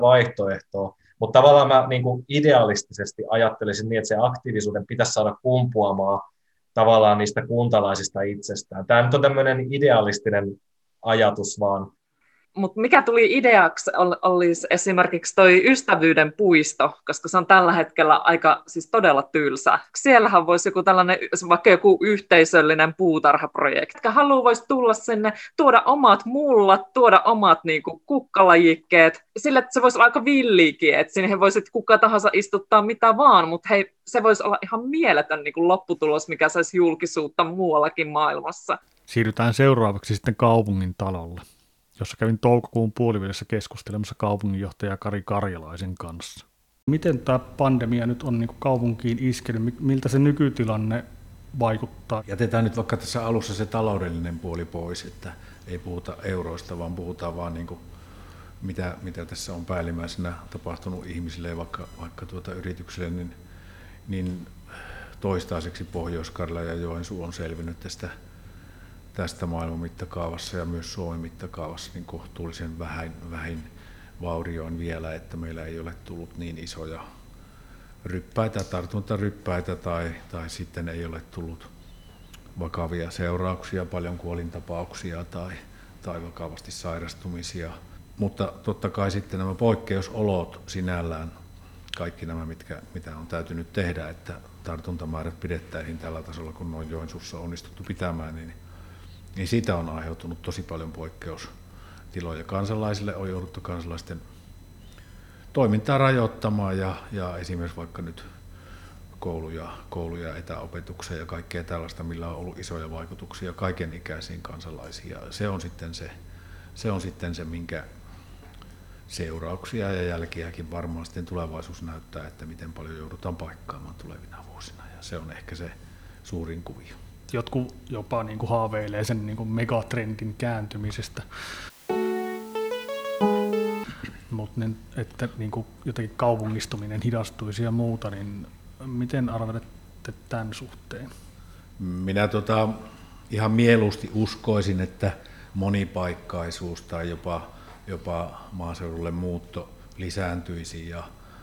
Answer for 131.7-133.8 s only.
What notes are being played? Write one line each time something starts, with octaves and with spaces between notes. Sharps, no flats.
A3 F#4 A4
A4
B4
C#5
C#5
G#3 G#4 B4
A4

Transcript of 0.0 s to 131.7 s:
vaihtoehtoa? Mutta tavallaan mä niin kuin idealistisesti ajattelisin niin, että se aktiivisuuden pitäisi saada kumpuamaan tavallaan niistä kuntalaisista itsestään. Tämä nyt on tämmöinen idealistinen ajatus vaan, mutta mikä tuli ideaksi olisi esimerkiksi toi ystävyyden puisto, koska se on tällä hetkellä aika siis todella tylsä. Siellähän voisi joku tällainen, vaikka joku yhteisöllinen puutarhaprojekti. Haluaa voisi tulla sinne, tuoda omat mullat, tuoda omat niin kuin, kukkalajikkeet, sillä että se voisi olla aika villiikin, että sinne voisi kuka tahansa istuttaa mitä vaan, mutta hei, se voisi olla ihan mieletön niin kuin lopputulos, mikä saisi julkisuutta muuallakin maailmassa. Siirrytään seuraavaksi sitten kaupungin talolle jossa kävin toukokuun puolivälissä keskustelemassa kaupunginjohtaja Kari Karjalaisen kanssa. Miten tämä pandemia nyt on niin kaupunkiin iskenyt? Miltä se nykytilanne vaikuttaa? Jätetään nyt vaikka tässä alussa se taloudellinen puoli pois, että ei puhuta euroista, vaan puhutaan vaan niin kuin mitä, mitä tässä on päällimmäisenä tapahtunut ihmisille ja vaikka, vaikka tuota yrityksille, niin, niin toistaiseksi pohjois ja Joensuu on selvinnyt tästä tästä maailman mittakaavassa ja myös Suomen mittakaavassa niin kohtuullisen vähin, vähin vaurioin vielä, että meillä ei ole tullut niin isoja ryppäitä, tartuntaryppäitä tai, tai sitten ei ole tullut vakavia seurauksia, paljon kuolintapauksia tai, tai vakavasti sairastumisia. Mutta totta kai sitten nämä poikkeusolot sinällään, kaikki nämä, mitkä, mitä on täytynyt tehdä, että tartuntamäärät pidettäisiin tällä tasolla, kun noin Joensuussa on onnistuttu pitämään, niin niin siitä on aiheutunut tosi paljon poikkeustiloja. Kansalaisille on jouduttu kansalaisten toimintaa rajoittamaan ja, ja esimerkiksi vaikka nyt kouluja, kouluja etäopetukseen ja kaikkea tällaista, millä on ollut isoja vaikutuksia kaiken ikäisiin kansalaisiin. Ja se on sitten se, se, on sitten se minkä seurauksia ja jälkiäkin varmaan sitten tulevaisuus näyttää, että miten paljon joudutaan paikkaamaan tulevina vuosina. Ja se on ehkä se suurin kuvio. Jotkut jopa niin kuin haaveilee sen niin kuin megatrendin kääntymisestä,